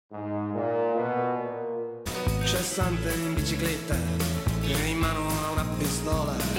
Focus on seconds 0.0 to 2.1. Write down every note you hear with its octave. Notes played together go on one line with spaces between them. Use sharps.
G#2
A#2
B2
A#2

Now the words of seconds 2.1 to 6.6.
c'è Sante in bicicletta e in mano ha una pistola.